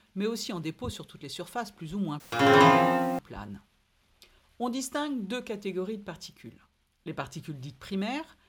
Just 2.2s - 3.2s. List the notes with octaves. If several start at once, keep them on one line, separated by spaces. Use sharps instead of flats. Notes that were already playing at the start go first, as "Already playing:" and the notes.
A#2
C#3
C4
E3
F3